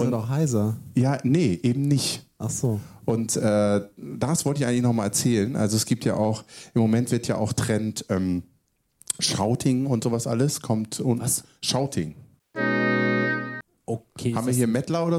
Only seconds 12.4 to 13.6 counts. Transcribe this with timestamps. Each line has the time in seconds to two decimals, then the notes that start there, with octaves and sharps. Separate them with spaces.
12.57 B2 G#3 C#4 D#4